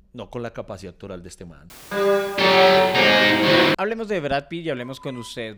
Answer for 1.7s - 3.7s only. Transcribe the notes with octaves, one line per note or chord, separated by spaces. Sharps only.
G3
F#3 G4 A4
B2 D#4 G#4
G2 A#2 D#3 C4 E4